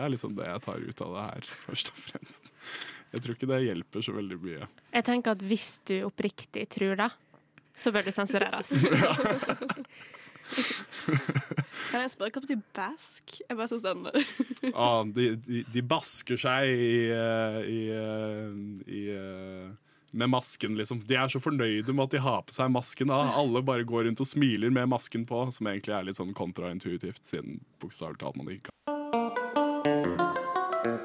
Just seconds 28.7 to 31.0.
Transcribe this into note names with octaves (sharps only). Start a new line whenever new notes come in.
D4
A#3
B4
D4
D3
F2
F4
C5
F#4
E5
A#2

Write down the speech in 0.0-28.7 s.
er liksom det jeg tar ut av det her, først og fremst. Jeg tror ikke det hjelper så veldig mye. Jeg tenker at hvis du oppriktig tror det, så bør du sensureres. Kan jeg spørre hva betyr bask? Jeg bare syns den Ah, de, de, de basker seg i, i, i, eh, i eh, med masken, liksom. De er så fornøyde med at de har på seg masken. Da. Alle bare går rundt og smiler med masken på, som egentlig er litt sånn kontraintuitivt, siden bokstavelig talt man ikke